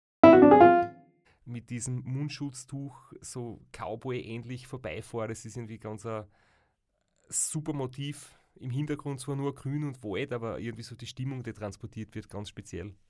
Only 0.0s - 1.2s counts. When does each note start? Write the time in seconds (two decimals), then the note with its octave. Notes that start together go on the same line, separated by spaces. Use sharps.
0.23 E4
0.33 F#4
0.42 D4
0.51 G#4
0.60 F4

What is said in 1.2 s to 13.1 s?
mit diesem Mundschutztuch so Cowboy-ähnlich vorbeifahre. Das ist irgendwie ganz ein super Motiv im Hintergrund zwar nur grün und Wald, aber irgendwie so die Stimmung, die transportiert wird, ganz speziell.